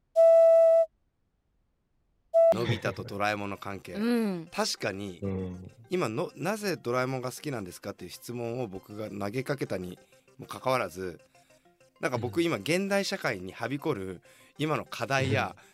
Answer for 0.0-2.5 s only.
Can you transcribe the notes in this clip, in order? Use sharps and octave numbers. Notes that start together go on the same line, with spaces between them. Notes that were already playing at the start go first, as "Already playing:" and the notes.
E5
E5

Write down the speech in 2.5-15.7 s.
のび太とドラえもんの関係、うん。確かにうん。今のなぜドラえもんが好きなんですかっていう質問を僕が投げかけたにもかかわらずなんか僕今現代社会にはびこる今の課題や